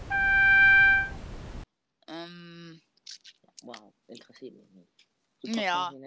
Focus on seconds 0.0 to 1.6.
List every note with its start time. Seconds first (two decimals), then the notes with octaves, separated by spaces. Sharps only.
0.12 G5